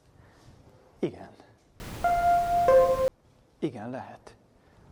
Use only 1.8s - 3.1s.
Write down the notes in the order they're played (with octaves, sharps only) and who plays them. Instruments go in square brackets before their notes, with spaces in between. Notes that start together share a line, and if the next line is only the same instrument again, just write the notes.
[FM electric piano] F5
C5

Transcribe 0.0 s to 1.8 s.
Igen.